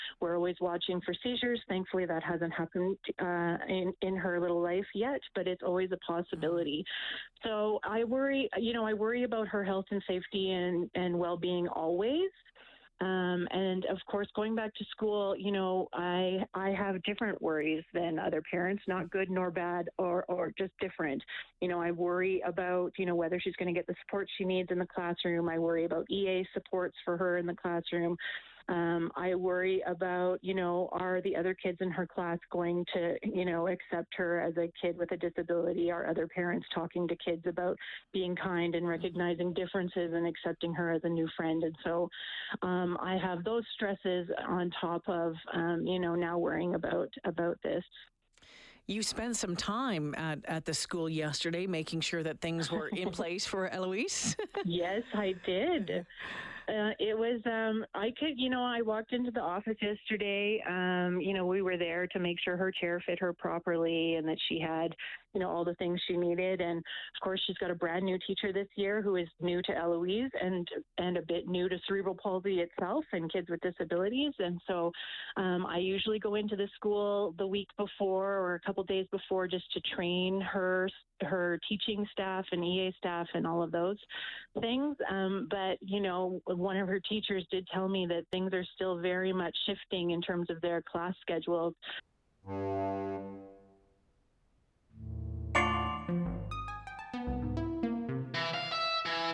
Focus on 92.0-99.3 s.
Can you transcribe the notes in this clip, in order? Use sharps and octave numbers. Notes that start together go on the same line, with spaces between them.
G2
D#2 A2
A3 D4 F4 C#5 F#5 C6 D6 F7
F3
G#1
D#6
G#5
G5
A5
B3
C2
G#2
E4
A#3
C3
E3
F5
E5
E3